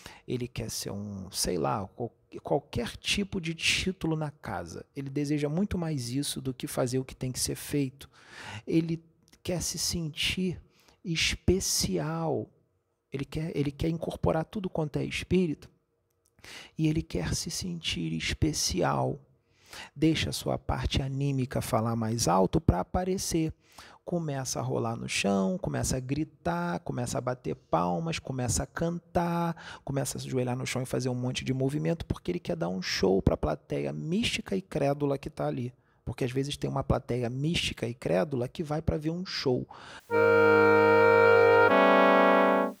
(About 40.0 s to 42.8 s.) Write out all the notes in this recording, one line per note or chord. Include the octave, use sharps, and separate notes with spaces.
G#2 A#4
G3 A3 B3 C#4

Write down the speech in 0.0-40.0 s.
ele quer ser um, sei lá, qualquer tipo de título na casa. Ele deseja muito mais isso do que fazer o que tem que ser feito. Ele quer se sentir especial. Ele quer, ele quer incorporar tudo quanto é espírito e ele quer se sentir especial. Deixa a sua parte anímica falar mais alto para aparecer. Começa a rolar no chão, começa a gritar, começa a bater palmas, começa a cantar, começa a se ajoelhar no chão e fazer um monte de movimento, porque ele quer dar um show para a plateia mística e crédula que está ali. Porque às vezes tem uma plateia mística e crédula que vai para ver um show.